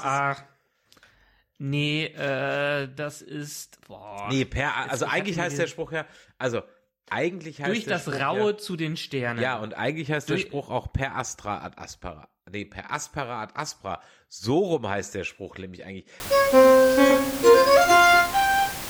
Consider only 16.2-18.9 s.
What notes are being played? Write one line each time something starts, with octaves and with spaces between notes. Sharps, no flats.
C#5
C4 C5
C#4
F4 A#4
C5
C#5
F5
F4 F5
G5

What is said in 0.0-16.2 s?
war, ah, nee, äh, das ist, boah. nee, per, also eigentlich heißt der Spruch ja, also eigentlich heißt durch der das Spruch Raue ja, zu den Sternen. Ja, und eigentlich heißt der Durch- Spruch auch per Astra ad Aspera. Nee, per Aspera ad Aspra. So rum heißt der Spruch nämlich eigentlich.